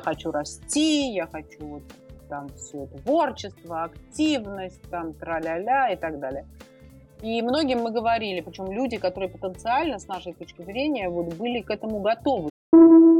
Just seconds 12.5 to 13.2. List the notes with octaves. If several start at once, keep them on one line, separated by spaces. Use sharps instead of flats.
E4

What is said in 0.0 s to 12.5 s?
хочу расти, я хочу вот там все творчество, активность, там, тра-ля-ля и так далее. И многим мы говорили, причем люди, которые потенциально, с нашей точки зрения, вот, были к этому готовы.